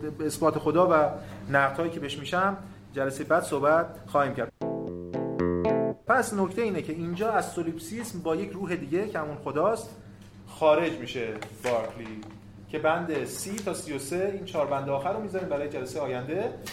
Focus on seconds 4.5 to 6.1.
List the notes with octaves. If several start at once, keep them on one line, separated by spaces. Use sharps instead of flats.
C3 E3 A3
F2
C3 E3 A3
F2
C3 E3 A3